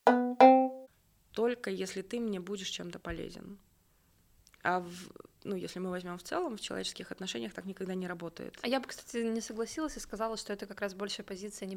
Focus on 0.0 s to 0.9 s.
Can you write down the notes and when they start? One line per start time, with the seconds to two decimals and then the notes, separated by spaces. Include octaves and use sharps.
0.07 B3
0.40 C4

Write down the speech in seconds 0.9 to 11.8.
только если ты мне будешь чем-то полезен. А в, ну, если мы возьмем в целом, в человеческих отношениях так никогда не работает. А я бы, кстати, не согласилась и сказала, что это как раз больше позиция не